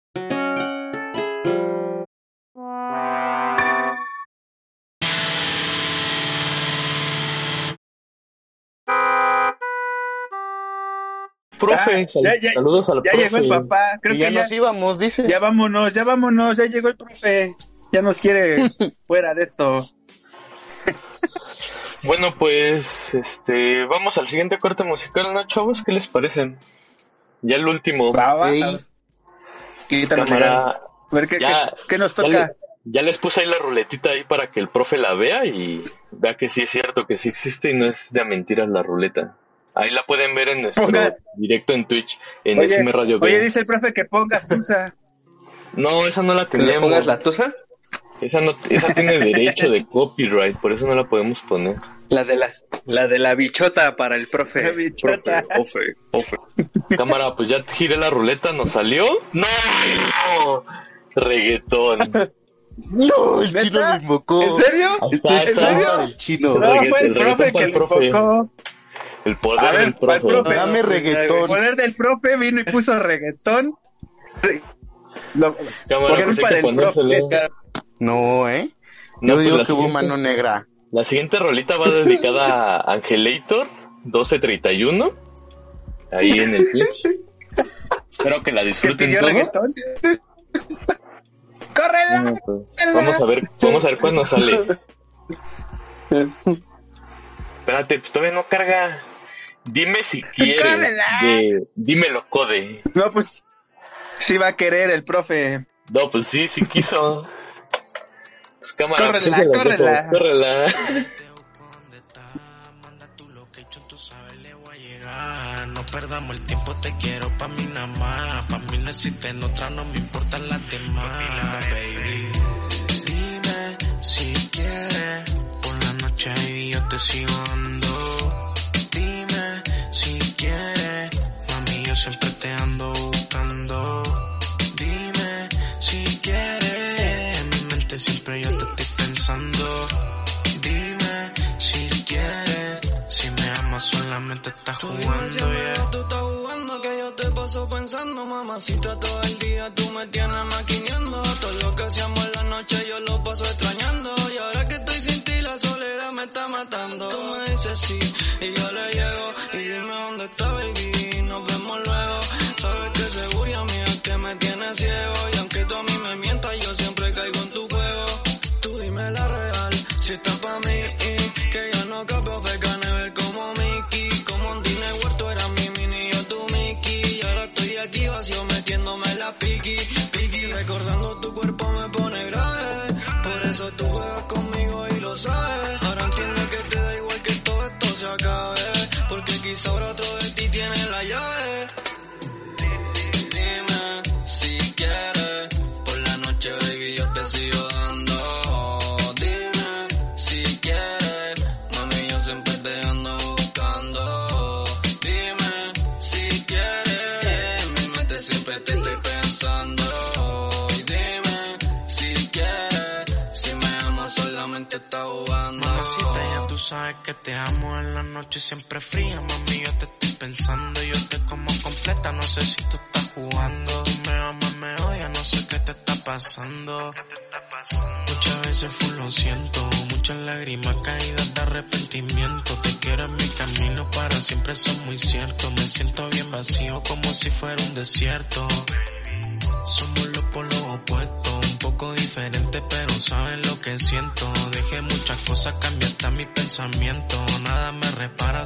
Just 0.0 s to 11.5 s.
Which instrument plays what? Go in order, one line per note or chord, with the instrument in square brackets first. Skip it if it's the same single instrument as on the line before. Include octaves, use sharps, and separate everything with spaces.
[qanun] F#3
C#4 C#5 D#5
F#5 G5
A4
G#4 E5 B5
F3 G3
[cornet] B3
[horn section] C3
[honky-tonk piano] C#6 A6 D7
[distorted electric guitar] D3 E3
[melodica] C4 G#4 B4 G5
B4
G4